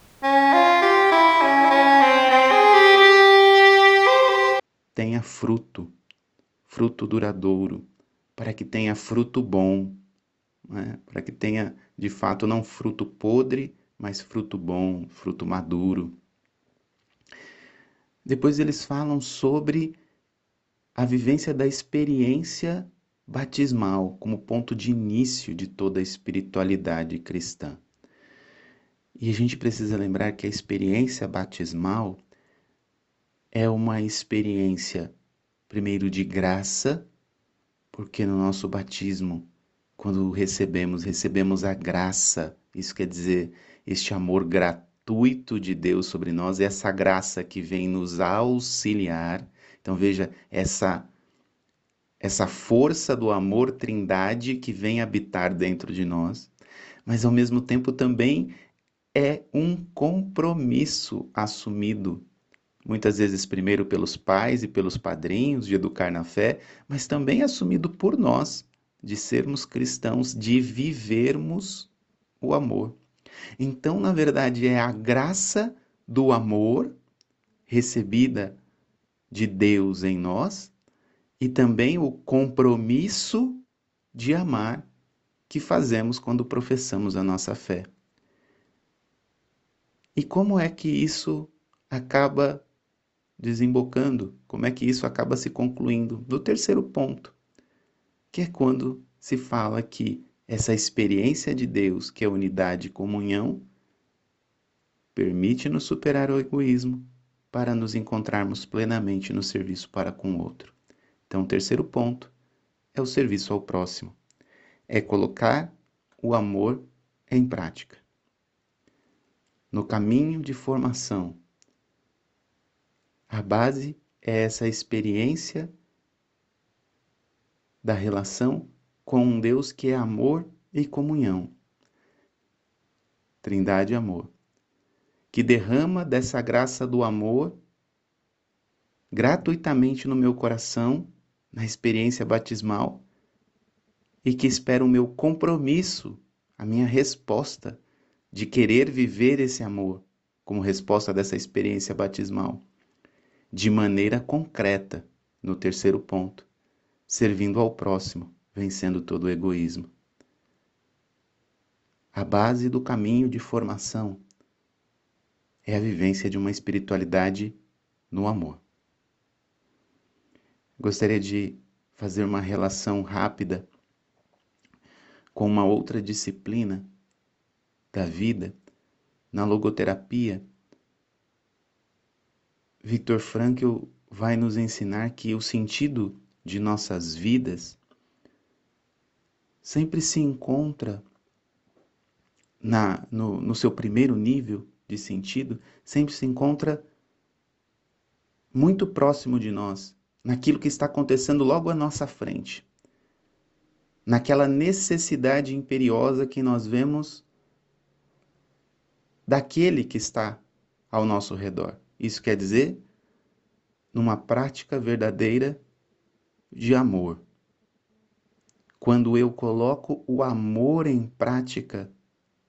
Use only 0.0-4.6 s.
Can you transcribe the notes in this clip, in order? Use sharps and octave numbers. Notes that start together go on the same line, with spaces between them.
C#4
F4
G4
E4
C#4
E4
C#4
C4
C4
G#4
G4
G4
C5
G4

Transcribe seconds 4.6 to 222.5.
tenha fruto, fruto duradouro, para que tenha fruto bom, né? para que tenha de fato não fruto podre, mas fruto bom, fruto maduro. Depois eles falam sobre a vivência da experiência batismal como ponto de início de toda a espiritualidade cristã. E a gente precisa lembrar que a experiência batismal é uma experiência, primeiro, de graça, porque no nosso batismo, quando recebemos, recebemos a graça, isso quer dizer, este amor gratuito de Deus sobre nós, essa graça que vem nos auxiliar. Então veja, essa essa força do amor trindade que vem habitar dentro de nós, mas ao mesmo tempo também é um compromisso assumido, muitas vezes primeiro pelos pais e pelos padrinhos de educar na fé, mas também assumido por nós, de sermos cristãos, de vivermos o amor. Então, na verdade, é a graça do amor recebida de Deus em nós e também o compromisso de amar que fazemos quando professamos a nossa fé. E como é que isso acaba desembocando? Como é que isso acaba se concluindo? No terceiro ponto, que é quando se fala que essa experiência de Deus, que é unidade e comunhão, permite-nos superar o egoísmo para nos encontrarmos plenamente no serviço para com o outro. Então, o terceiro ponto é o serviço ao próximo. É colocar o amor em prática no caminho de formação. A base é essa experiência da relação com um Deus que é amor e comunhão. Trindade amor, que derrama dessa graça do amor gratuitamente no meu coração, na experiência batismal, e que espera o meu compromisso, a minha resposta de querer viver esse amor como resposta dessa experiência batismal, de maneira concreta, no terceiro ponto, servindo ao próximo, vencendo todo o egoísmo. A base do caminho de formação é a vivência de uma espiritualidade no amor. Gostaria de fazer uma relação rápida com uma outra disciplina da vida, na logoterapia, Viktor Frankl vai nos ensinar que o sentido de nossas vidas sempre se encontra na, no, no seu primeiro nível de sentido, sempre se encontra muito próximo de nós, naquilo que está acontecendo logo à nossa frente, naquela necessidade imperiosa que nós vemos daquele que está ao nosso redor. Isso quer dizer, numa prática verdadeira de amor. Quando eu coloco o amor em prática,